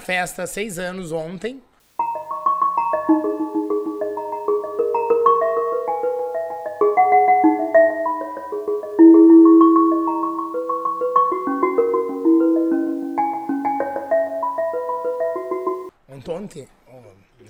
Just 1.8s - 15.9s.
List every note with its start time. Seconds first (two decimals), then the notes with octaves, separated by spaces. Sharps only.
1.99 A#5
2.15 D#5
2.31 C#6
2.46 C#6
2.62 C#6
2.77 A#5
2.93 D#5
3.09 D#4
3.24 G#4
3.40 D#4
3.55 D#4
3.70 G#4
3.86 D#4
4.01 D#5
4.17 A#5
4.32 A#5
4.48 G#4
4.64 D#5
4.79 A#4
4.94 A#5
5.10 A#4
5.26 C#6
5.41 E5
5.57 A#4
5.72 B4
5.88 G#5
6.03 B4
6.19 G#5
6.35 E5
6.50 G#5
6.66 D#5
6.81 G#4
6.97 F#5
7.12 F#5
7.28 F#5
7.44 D#4
7.59 E5
7.74 E5
7.90 E5
8.06 B5
8.21 C#5
8.37 C#5
8.52 G#4
8.68 G#4
8.83 D#5
8.99 E4
9.14 G#4
9.30 E4
9.45 C#6
9.61 C#6
9.76 C#6
9.92 D#5
10.07 A#5
10.23 C#6
10.39 C#6
10.54 B4
10.69 C#6
10.85 C#6
11.01 B4
11.16 C#6
11.32 F#4
11.47 C#4
11.63 F#4
11.78 A#4
11.94 F#4
12.09 C#4
12.25 E4
12.40 B4
12.56 D#5
12.72 C#4
12.87 C#4
13.03 C#4
13.18 G#5
13.33 G#5
13.49 C#4
13.65 G#5
13.80 C#5
13.96 C#5
14.11 E5
14.27 E5
14.43 B5
14.58 E5
14.73 B4
14.89 B5
15.05 B4
15.20 E5
15.36 F#4
15.51 F#4
15.67 F#4